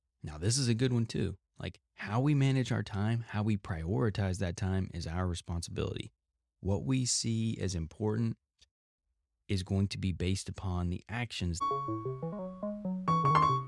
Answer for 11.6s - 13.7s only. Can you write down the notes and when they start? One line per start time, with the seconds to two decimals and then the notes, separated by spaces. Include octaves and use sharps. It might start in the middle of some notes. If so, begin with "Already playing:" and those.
Already playing: C#6
11.71 C#3
11.88 A2
12.05 C3
12.23 E3
12.32 G#3
12.39 F#3
12.63 G#3
12.85 F#3
13.08 E3 C#6
13.24 C#3 C#6
13.30 D#3
13.35 C6
13.42 C#6
13.49 C3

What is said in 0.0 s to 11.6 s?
Now, this is a good one too. Like how we manage our time, how we prioritize that time is our responsibility. What we see as important is going to be based upon the actions